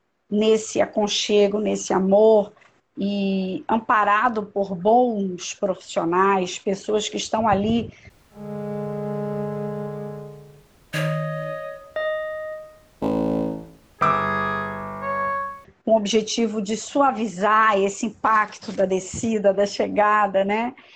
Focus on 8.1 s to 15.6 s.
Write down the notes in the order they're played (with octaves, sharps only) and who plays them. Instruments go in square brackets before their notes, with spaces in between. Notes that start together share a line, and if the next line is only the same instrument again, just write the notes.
[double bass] D3 G#3
[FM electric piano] D#3 [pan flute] C#5 [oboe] D#5
[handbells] D#5
[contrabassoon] A1
[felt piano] G1 D6 E6 [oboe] G#4
[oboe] C#5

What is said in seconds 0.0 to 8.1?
nesse aconchego, nesse amor e amparado por bons profissionais, pessoas que estão ali